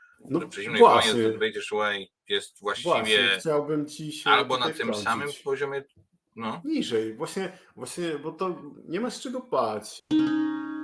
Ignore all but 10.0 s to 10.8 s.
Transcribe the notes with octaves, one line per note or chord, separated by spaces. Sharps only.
D#4
C#4
D#4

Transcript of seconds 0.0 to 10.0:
no, przy zimnej właśnie. wojnie British Way jest właściwie właśnie, chciałbym ci się albo na tym samym poziomie. No. Niżej, właśnie, właśnie, bo to nie ma z czego pać.